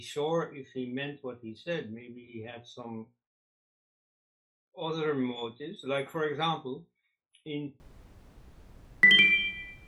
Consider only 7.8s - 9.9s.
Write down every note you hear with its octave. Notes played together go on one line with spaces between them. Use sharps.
B6
G7
D7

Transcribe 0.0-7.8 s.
sure if he meant what he said. Maybe he had some other motives. Like, for example, in